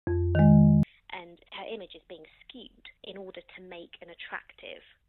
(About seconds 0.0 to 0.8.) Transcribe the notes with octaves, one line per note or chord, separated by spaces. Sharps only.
F2
D#3 G#3